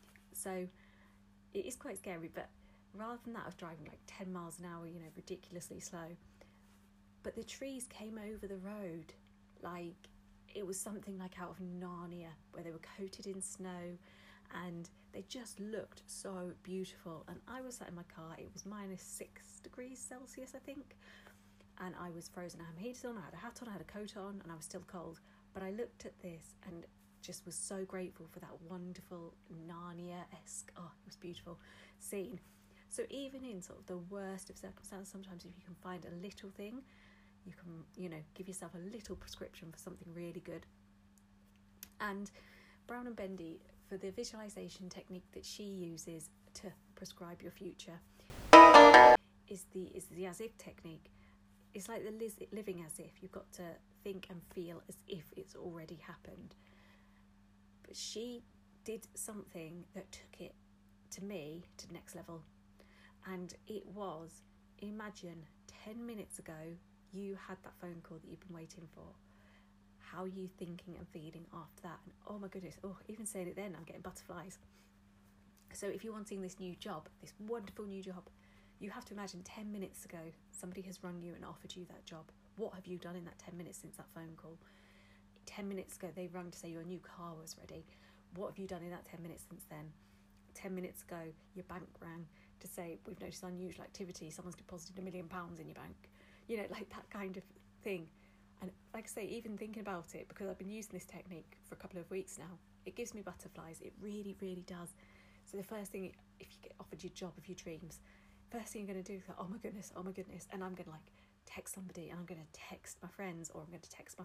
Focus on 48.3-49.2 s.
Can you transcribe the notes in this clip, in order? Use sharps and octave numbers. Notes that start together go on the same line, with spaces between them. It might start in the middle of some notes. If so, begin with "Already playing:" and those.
E3 E4 D#5
A#3 D4
B2